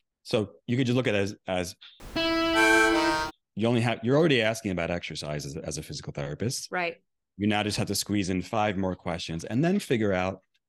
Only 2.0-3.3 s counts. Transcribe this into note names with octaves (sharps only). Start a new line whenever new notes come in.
E4
A3 A4 G5
D#3 D#4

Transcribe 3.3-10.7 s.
you only have you're already asking about exercise as, as a physical therapist, right? You now just have to squeeze in five more questions and then figure out,